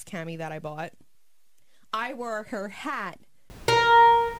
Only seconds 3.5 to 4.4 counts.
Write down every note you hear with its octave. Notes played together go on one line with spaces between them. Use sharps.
A#4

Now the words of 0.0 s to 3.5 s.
cami that i bought I wore her hat